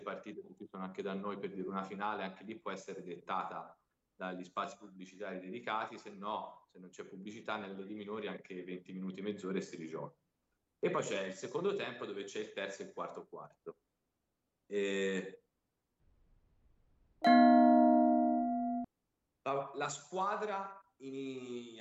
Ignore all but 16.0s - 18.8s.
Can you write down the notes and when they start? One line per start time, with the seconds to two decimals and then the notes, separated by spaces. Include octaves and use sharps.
17.24 B3 D#4 F5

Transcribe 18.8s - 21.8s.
la, la squadra in,